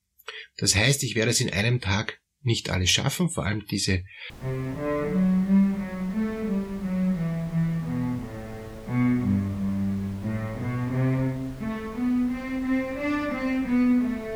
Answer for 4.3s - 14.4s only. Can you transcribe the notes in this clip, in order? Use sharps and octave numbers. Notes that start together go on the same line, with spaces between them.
C3
D3
F#3
G3
F#3
A3
G3
F#3
E3
E3
B2
A2
B2
G2
G2
A2
B2
C3
A3
B3
C4
C4
D4
C4
B3
A3